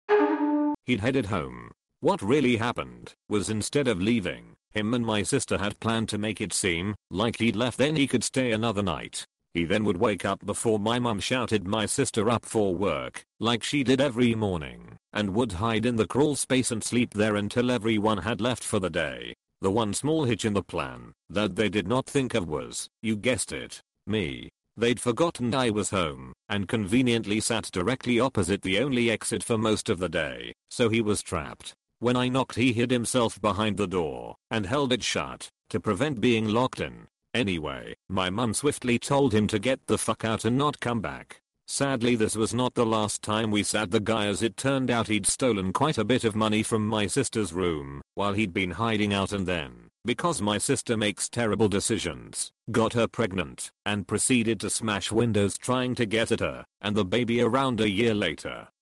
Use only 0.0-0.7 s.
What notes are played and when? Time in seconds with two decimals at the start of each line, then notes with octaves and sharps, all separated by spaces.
0.09 G#4
0.19 D4
0.28 D#4
0.38 D4